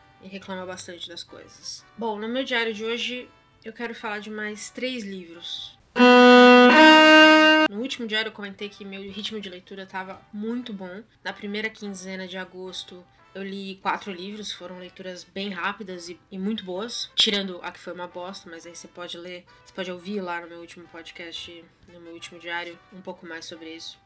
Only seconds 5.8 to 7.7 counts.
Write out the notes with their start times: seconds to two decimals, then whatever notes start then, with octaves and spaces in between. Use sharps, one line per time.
5.97 B3
6.73 D#4